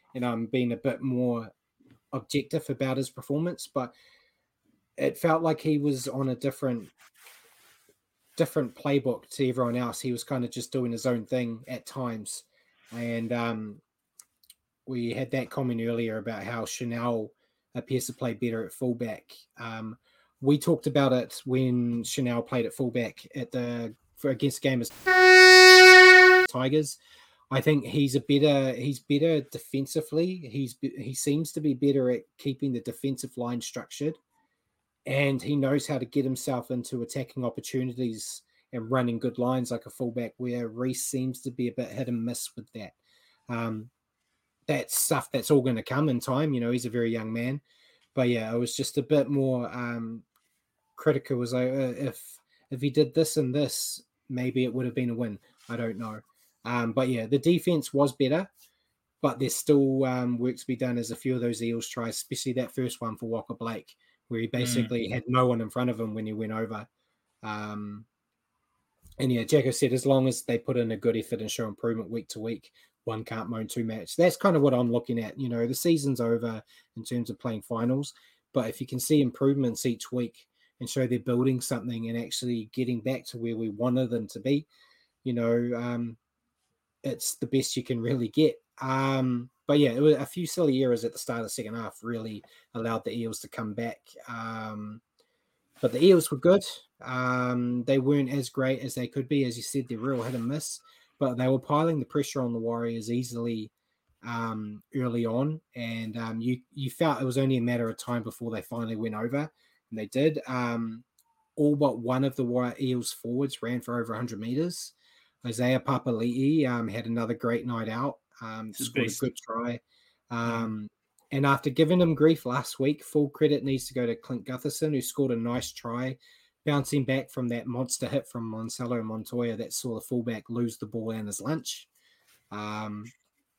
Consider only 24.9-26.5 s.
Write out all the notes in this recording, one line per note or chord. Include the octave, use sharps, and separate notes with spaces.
F#4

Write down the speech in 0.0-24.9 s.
and I'm being a bit more objective about his performance, but it felt like he was on a different different playbook to everyone else. He was kind of just doing his own thing at times. And um, we had that comment earlier about how Chanel appears to play better at fullback. Um, we talked about it when Chanel played at fullback at the for against game as